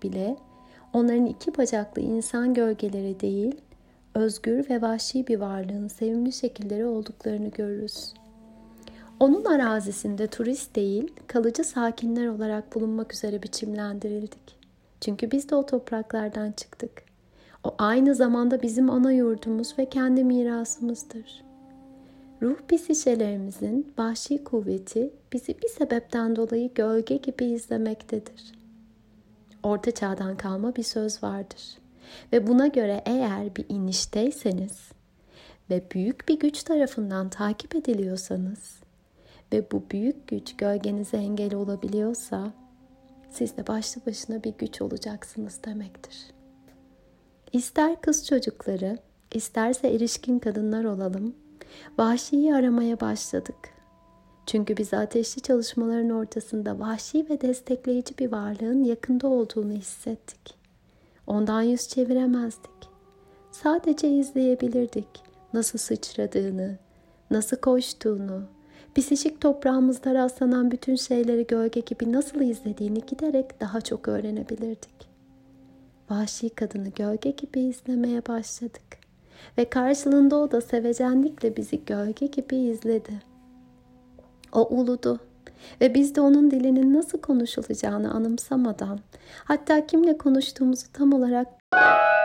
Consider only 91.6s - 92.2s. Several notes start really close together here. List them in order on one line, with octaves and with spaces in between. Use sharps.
F#5 G#5 D#5 E5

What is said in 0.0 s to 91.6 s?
bile onların iki bacaklı insan gölgeleri değil, özgür ve vahşi bir varlığın sevimli şekilleri olduklarını görürüz. Onun arazisinde turist değil, kalıcı sakinler olarak bulunmak üzere biçimlendirildik. Çünkü biz de o topraklardan çıktık. O aynı zamanda bizim ana yurdumuz ve kendi mirasımızdır. Ruh pisişelerimizin vahşi kuvveti bizi bir sebepten dolayı gölge gibi izlemektedir. Orta çağdan kalma bir söz vardır. Ve buna göre eğer bir inişteyseniz ve büyük bir güç tarafından takip ediliyorsanız ve bu büyük güç gölgenize engel olabiliyorsa siz de başlı başına bir güç olacaksınız demektir. İster kız çocukları, isterse erişkin kadınlar olalım, vahşiyi aramaya başladık. Çünkü biz ateşli çalışmaların ortasında vahşi ve destekleyici bir varlığın yakında olduğunu hissettik. Ondan yüz çeviremezdik. Sadece izleyebilirdik nasıl sıçradığını, nasıl koştuğunu, psişik toprağımızda rastlanan bütün şeyleri gölge gibi nasıl izlediğini giderek daha çok öğrenebilirdik. Vahşi kadını gölge gibi izlemeye başladık. Ve karşılığında o da sevecenlikle bizi gölge gibi izledi. O uludu ve biz de onun dilinin nasıl konuşulacağını anımsamadan, hatta kimle konuştuğumuzu tam olarak